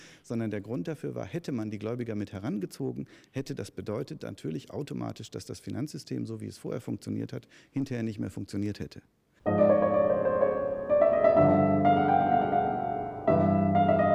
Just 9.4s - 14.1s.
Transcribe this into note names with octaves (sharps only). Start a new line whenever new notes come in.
G#2 F3 D#5
D5
C#5
C#5
D5
C5
C5
C#5
D5
E5
D#5
E5
G2 D3 F3 E5
F5
F#5
G5
F#5
F5
F#5
F5
G2 E3 E5
F5
E5
D#5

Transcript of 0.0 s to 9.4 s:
sondern der Grund dafür war, hätte man die Gläubiger mit herangezogen, hätte das bedeutet natürlich automatisch, dass das Finanzsystem, so wie es vorher funktioniert hat, hinterher nicht mehr funktioniert hätte